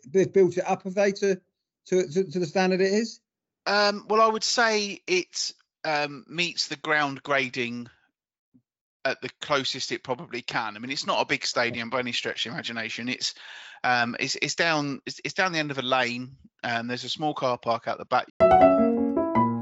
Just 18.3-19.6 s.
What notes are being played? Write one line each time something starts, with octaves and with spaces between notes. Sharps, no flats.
F#3 E5
F#5
C#4 E5
A#3
C#4
E4
A#2 B5